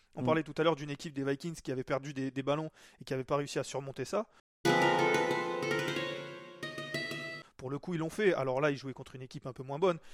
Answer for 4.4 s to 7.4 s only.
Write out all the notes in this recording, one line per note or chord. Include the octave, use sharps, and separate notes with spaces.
F3 G#3 C4 B4
A#4
A4
B4
C5
A4
A#4
B4
C5
C#5
D#5
D#5
E5
E5